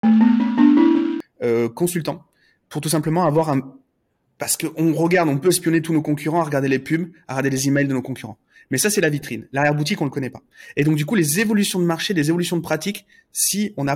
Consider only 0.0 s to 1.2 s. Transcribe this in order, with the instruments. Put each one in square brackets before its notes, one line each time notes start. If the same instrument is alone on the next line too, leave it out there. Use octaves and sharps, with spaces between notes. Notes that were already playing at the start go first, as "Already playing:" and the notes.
[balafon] A3
B3
C#4
B3 D4
C#4 E4
C#4